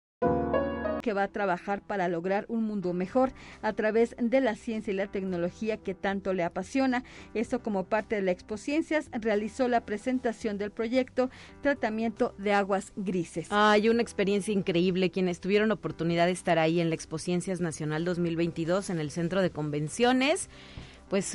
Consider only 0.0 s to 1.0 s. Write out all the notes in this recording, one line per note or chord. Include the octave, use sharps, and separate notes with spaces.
D#2 C#3 F3 A#3 B4
C#5
D#5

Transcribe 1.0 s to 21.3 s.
que va a trabajar para lograr un mundo mejor a través de la ciencia y la tecnología que tanto le apasiona. Esto como parte de la Ciencias realizó la presentación del proyecto Tratamiento de Aguas Grises. Hay una experiencia increíble. Quienes tuvieron oportunidad de estar ahí en la Ciencias Nacional 2022 en el Centro de Convenciones pues